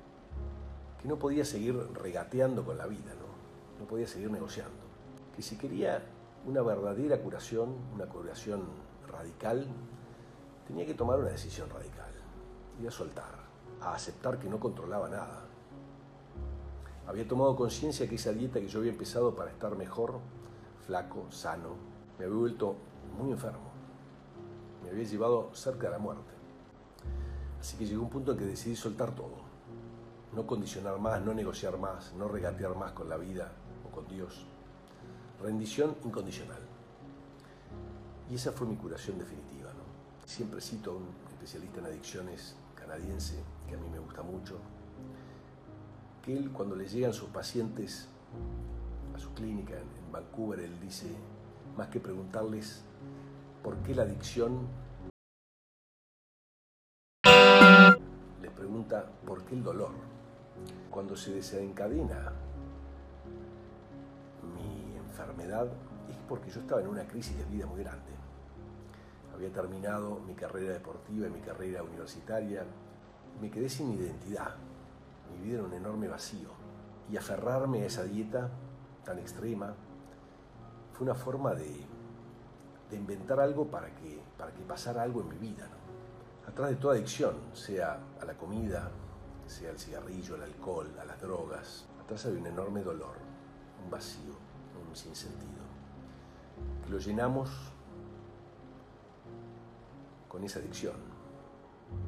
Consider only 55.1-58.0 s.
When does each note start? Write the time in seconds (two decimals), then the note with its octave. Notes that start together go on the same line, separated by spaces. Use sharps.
57.26 G3 B3 F5
57.61 F#3 F6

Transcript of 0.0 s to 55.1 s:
que no podía seguir regateando con la vida, ¿no? No podía seguir negociando. Que si quería una verdadera curación, una curación radical, tenía que tomar una decisión radical, y a soltar, a aceptar que no controlaba nada. Había tomado conciencia que esa dieta que yo había empezado para estar mejor, flaco, sano, me había vuelto muy enfermo. Me había llevado cerca de la muerte. Así que llegó un punto en que decidí soltar todo no condicionar más, no negociar más, no regatear más con la vida Dios. Rendición incondicional. Y esa fue mi curación definitiva. Siempre cito a un especialista en adicciones canadiense, que a mí me gusta mucho, que él cuando le llegan sus pacientes a su clínica en Vancouver, él dice, más que preguntarles por qué la adicción,